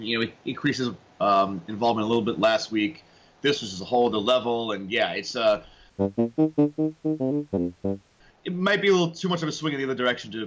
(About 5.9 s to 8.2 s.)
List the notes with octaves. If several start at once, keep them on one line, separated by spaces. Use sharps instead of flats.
G2
A#2
D#3
D3
D#3
D#3
C3
D3
G2
F2
G2